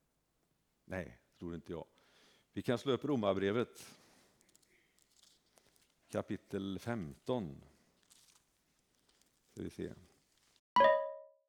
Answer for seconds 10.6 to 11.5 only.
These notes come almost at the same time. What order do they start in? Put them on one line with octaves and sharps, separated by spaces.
B5 C#5 D#5